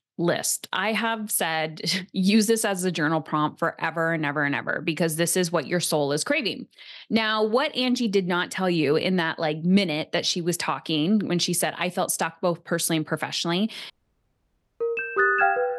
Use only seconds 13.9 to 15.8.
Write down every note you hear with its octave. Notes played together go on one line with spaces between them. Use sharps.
A#4
G6 E7
G4 D#6 F#6 A6
F5 G5 F6 G#6 E7
B4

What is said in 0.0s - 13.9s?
list. I have said use this as a journal prompt forever and ever and ever because this is what your soul is craving. Now, what Angie did not tell you in that like minute that she was talking when she said I felt stuck both personally and professionally